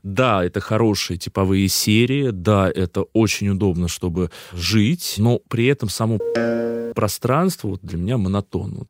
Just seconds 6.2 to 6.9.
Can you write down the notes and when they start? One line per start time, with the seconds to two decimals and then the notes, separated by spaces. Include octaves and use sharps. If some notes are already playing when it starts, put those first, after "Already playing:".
Already playing: A#4
6.35 A#2 C#5
6.58 A#4